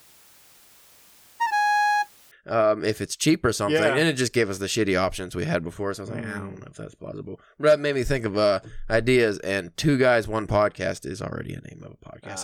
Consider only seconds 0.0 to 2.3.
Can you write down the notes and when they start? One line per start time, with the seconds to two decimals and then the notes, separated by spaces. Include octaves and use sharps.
1.41 A#5
1.46 A5
1.52 G#5